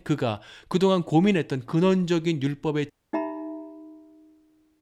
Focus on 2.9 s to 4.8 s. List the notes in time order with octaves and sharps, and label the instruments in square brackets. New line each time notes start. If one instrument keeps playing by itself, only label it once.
[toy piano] D#4 G4 E5 A#5 B5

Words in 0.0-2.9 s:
그가 그동안 고민했던 근원적인 율법의